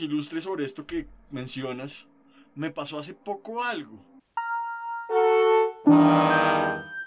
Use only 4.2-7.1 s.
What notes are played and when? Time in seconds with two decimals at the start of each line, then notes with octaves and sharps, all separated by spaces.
4.37 A#5 F6
5.10 F#4 A4
5.87 E2 G2 D#3 E3 D4
6.30 G6